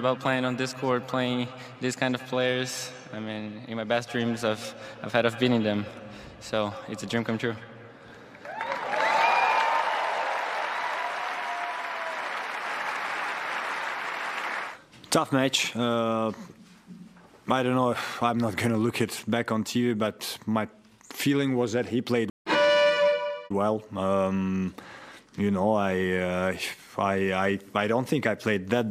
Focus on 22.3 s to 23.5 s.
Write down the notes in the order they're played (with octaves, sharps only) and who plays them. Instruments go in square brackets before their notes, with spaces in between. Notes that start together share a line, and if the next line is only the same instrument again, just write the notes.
[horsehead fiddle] B4 D5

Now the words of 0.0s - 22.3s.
about playing on this court, playing these kind of players. I mean, in my best dreams, I've I've had of beating them, so it's a dream come true. Tough match. Uh, I don't know. if I'm not going to look it back on TV, but my feeling was that he played